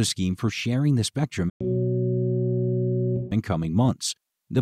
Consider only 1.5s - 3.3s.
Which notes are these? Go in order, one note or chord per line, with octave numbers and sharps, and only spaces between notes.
B2 F#3